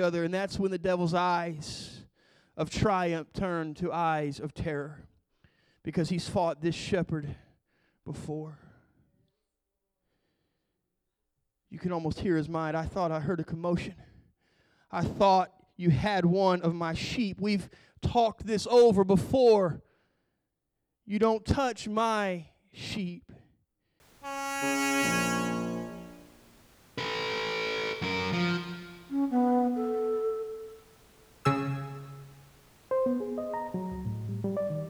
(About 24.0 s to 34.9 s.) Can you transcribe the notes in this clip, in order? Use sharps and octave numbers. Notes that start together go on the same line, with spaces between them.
C#4
C#3
A#1
A4 B4
F#2 A#4
F3
C#4
B3
A4
C#3 G#4 E6
C5
B3
G#4
D#5
A#5
F#3
C#2
A2
G3
G3
D5
D#3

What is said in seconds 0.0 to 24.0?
other, and that's when the devil's eyes of triumph turn to eyes of terror because he's fought this shepherd before. You can almost hear his mind. I thought I heard a commotion. I thought you had one of my sheep. We've talked this over before. You don't touch my sheep